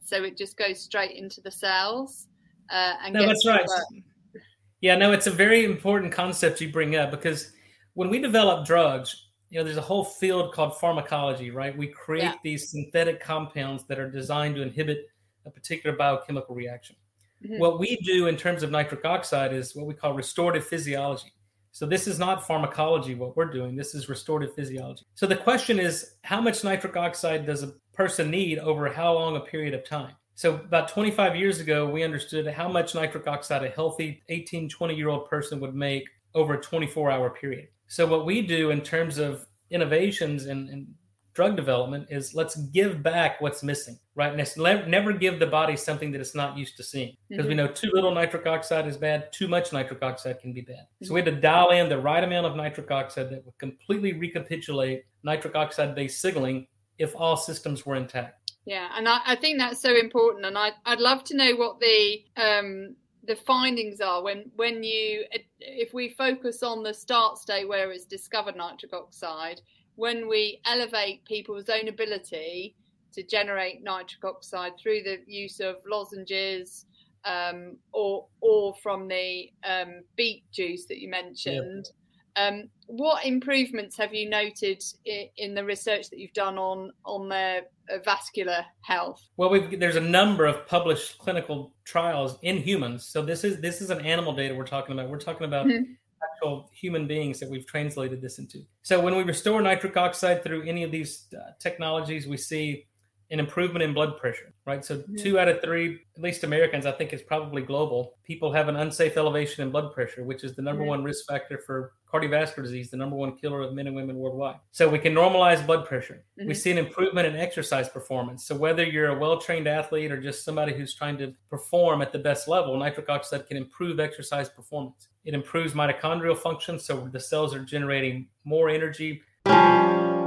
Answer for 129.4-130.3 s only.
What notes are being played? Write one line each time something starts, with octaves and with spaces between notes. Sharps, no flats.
F3 G3 C#4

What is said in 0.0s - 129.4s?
So it just goes straight into the cells. Uh, and no, that's right. Yeah, no, it's a very important concept you bring up because when we develop drugs, you know, there's a whole field called pharmacology, right? We create yeah. these synthetic compounds that are designed to inhibit a particular biochemical reaction. Mm-hmm. What we do in terms of nitric oxide is what we call restorative physiology. So this is not pharmacology what we're doing. This is restorative physiology. So the question is how much nitric oxide does a person need over how long a period of time? So about 25 years ago, we understood how much nitric oxide a healthy 18, 20 year old person would make over a 24 hour period. So what we do in terms of innovations and, and drug development is let's give back what's missing, right? And never give the body something that it's not used to seeing. Because mm-hmm. we know too little nitric oxide is bad, too much nitric oxide can be bad. Mm-hmm. So we had to dial in the right amount of nitric oxide that would completely recapitulate nitric oxide based signaling if all systems were intact. Yeah, and I, I think that's so important. And I, I'd love to know what the um, the findings are when when you if we focus on the start state where it's discovered nitric oxide when we elevate people's own ability to generate nitric oxide through the use of lozenges um, or or from the um, beet juice that you mentioned. Um, what improvements have you noted in, in, the research that you've done on on their uh, vascular health? Well, there's a number of published clinical trials in humans. So this is this is an animal data we're talking about. We're talking about mm-hmm actual human beings that we've translated this into. So when we restore nitric oxide through any of these uh, technologies, we see an improvement in blood pressure, right? So yeah. two out of three, at least Americans, I think it's probably global. People have an unsafe elevation in blood pressure, which is the number yeah. one risk factor for cardiovascular disease, the number one killer of men and women worldwide. So we can normalize blood pressure. Mm-hmm. We see an improvement in exercise performance. So whether you're a well-trained athlete or just somebody who's trying to perform at the best level, nitric oxide can improve exercise performance. It improves mitochondrial function, so the cells are generating more energy